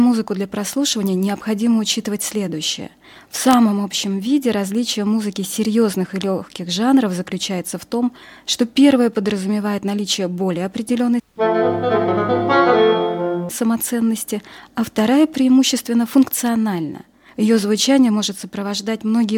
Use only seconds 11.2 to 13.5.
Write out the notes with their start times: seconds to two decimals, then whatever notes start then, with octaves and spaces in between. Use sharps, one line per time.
11.38 F3 A3
11.52 A3
11.60 G#2 B3
11.82 F3 B3
11.89 A3
11.93 G#3
12.05 G#2 F#3
12.16 G#3
12.27 F3 B3
12.49 F3 C#4
12.66 B3
12.72 F3 A3
12.94 F3
13.16 F3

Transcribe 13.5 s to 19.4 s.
самоценности, а вторая преимущественно функциональна. Ее звучание может сопровождать многие